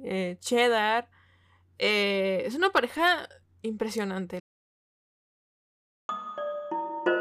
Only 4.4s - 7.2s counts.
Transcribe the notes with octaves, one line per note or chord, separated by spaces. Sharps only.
D#6
D5
E4
F4 A#4 C5 D#5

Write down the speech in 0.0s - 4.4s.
eh, Cheddar. Eh, es una pareja impresionante,